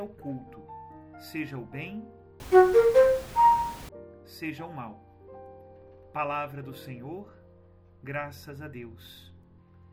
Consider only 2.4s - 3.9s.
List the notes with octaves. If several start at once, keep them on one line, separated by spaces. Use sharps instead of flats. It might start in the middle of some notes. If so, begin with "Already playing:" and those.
F#4
A#4
C5
A#5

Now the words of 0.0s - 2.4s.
oculto, seja o bem,